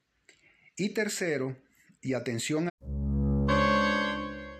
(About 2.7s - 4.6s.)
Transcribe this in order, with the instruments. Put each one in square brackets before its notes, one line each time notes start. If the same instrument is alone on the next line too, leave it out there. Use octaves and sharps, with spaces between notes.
[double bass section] C#2
[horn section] D4 C5 C#5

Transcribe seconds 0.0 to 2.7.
Y tercero, y atención